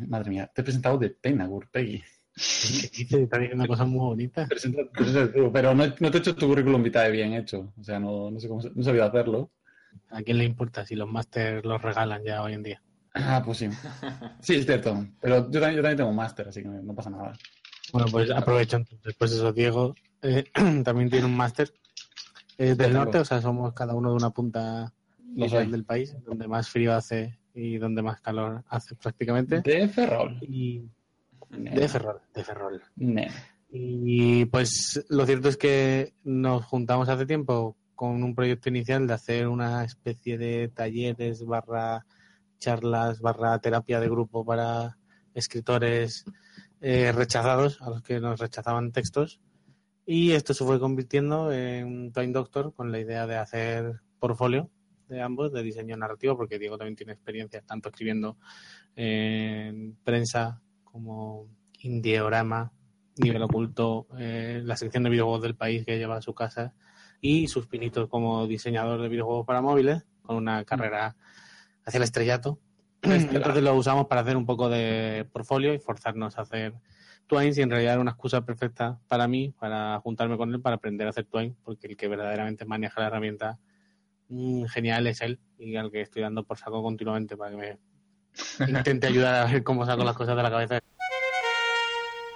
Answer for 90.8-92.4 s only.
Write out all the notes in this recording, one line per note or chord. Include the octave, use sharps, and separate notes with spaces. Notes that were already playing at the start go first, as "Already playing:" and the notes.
F#5
C5
C5
F#5
A#4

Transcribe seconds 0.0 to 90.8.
madre mía, te he presentado de pena, Gurpegui. Dice, está diciendo cosas muy bonitas. Presenta- presenta tú, pero no, no te he hecho tu currículum vitae bien hecho. O sea, no, no sé cómo, se- no sabido hacerlo. ¿A quién le importa si los másters los regalan ya hoy en día? Ah, pues sí. Sí, es cierto. Pero yo también, yo también tengo máster, así que no pasa nada. Bueno, pues aprovecho entonces. Pues eso, Diego eh, también tiene un máster eh, del norte, o sea, somos cada uno de una punta del país, donde más frío hace y donde más calor hace prácticamente. De Ferrol. Y de Ferrol, de Ferrol. Nena. Y pues lo cierto es que nos juntamos hace tiempo con un proyecto inicial de hacer una especie de talleres barra charlas barra terapia de grupo para escritores eh, rechazados, a los que nos rechazaban textos. Y esto se fue convirtiendo en Twine Doctor con la idea de hacer portfolio de ambos, de diseño narrativo, porque Diego también tiene experiencia tanto escribiendo en prensa como Indieorama, Nivel Oculto, eh, la sección de videojuegos del país que lleva a su casa y sus pinitos como diseñador de videojuegos para móviles, con una carrera hacia el estrellato. Entonces lo usamos para hacer un poco de portfolio y forzarnos a hacer Twines y en realidad era una excusa perfecta para mí, para juntarme con él, para aprender a hacer Twine, porque el que verdaderamente maneja la herramienta genial es él y al que estoy dando por saco continuamente para que me intente ayudar a ver cómo saco las cosas de la cabeza